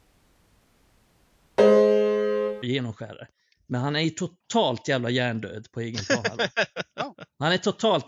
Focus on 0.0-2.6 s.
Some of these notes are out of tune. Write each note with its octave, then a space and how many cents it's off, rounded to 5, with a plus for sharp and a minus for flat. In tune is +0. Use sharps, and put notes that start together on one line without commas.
G#3 +20 C5 +0